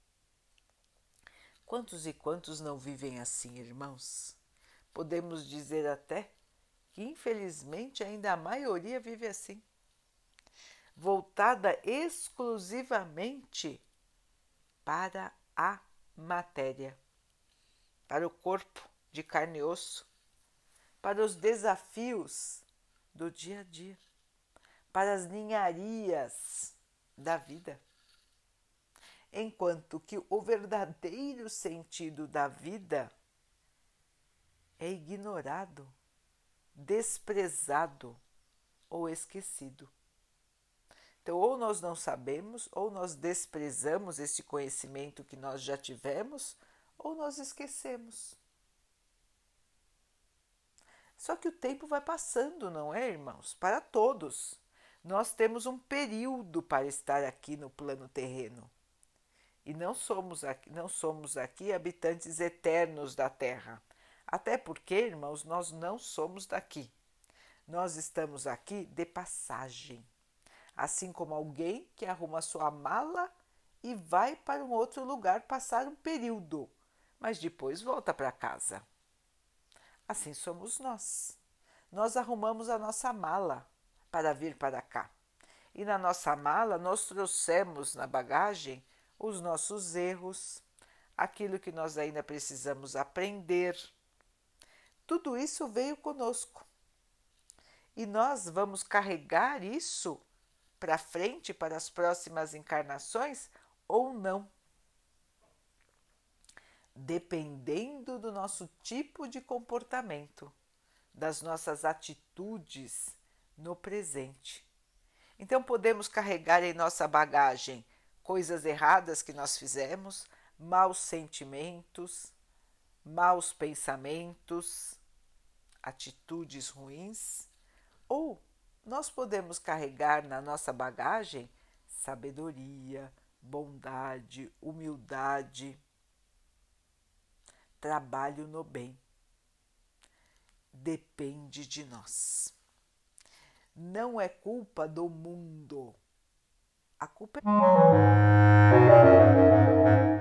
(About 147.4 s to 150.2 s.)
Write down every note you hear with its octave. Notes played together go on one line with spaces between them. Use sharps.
G#3
F#3
E3
G#2
B2
A#2
F#2
G#2
F#2
G#2
F#2
G#2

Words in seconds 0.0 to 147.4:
Quantos e quantos não vivem assim, irmãos? Podemos dizer até que, infelizmente, ainda a maioria vive assim, voltada exclusivamente para a matéria, para o corpo de carne e osso, para os desafios do dia a dia, para as ninharias da vida. Enquanto que o verdadeiro sentido da vida é ignorado, desprezado ou esquecido. Então, ou nós não sabemos, ou nós desprezamos esse conhecimento que nós já tivemos, ou nós esquecemos. Só que o tempo vai passando, não é, irmãos? Para todos. Nós temos um período para estar aqui no plano terreno. E não somos aqui, não somos aqui habitantes eternos da terra. Até porque, irmãos, nós não somos daqui. Nós estamos aqui de passagem. Assim como alguém que arruma sua mala e vai para um outro lugar passar um período, mas depois volta para casa. Assim somos nós. Nós arrumamos a nossa mala para vir para cá. E na nossa mala nós trouxemos na bagagem os nossos erros, aquilo que nós ainda precisamos aprender. Tudo isso veio conosco. E nós vamos carregar isso para frente para as próximas encarnações ou não. Dependendo do nosso tipo de comportamento, das nossas atitudes no presente. Então, podemos carregar em nossa bagagem coisas erradas que nós fizemos, maus sentimentos, maus pensamentos, atitudes ruins, ou nós podemos carregar na nossa bagagem sabedoria, bondade, humildade, trabalho no bem. Depende de nós. Não é culpa do mundo. A culpa